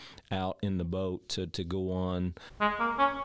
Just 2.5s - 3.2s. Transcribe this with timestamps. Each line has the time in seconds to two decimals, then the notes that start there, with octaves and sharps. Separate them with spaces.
2.61 G#3
2.80 A#3
2.99 C#4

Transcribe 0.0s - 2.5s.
out in the boat to, to go on